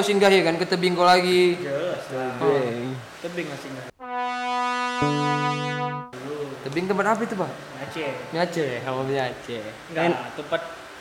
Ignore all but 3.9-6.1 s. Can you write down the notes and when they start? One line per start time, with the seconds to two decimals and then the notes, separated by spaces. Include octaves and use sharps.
4.02 B3
5.02 D3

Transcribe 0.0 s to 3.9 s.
singgahi kan ke tebing kau lagi. Jelas lah. Beng. Tebing nggak singgah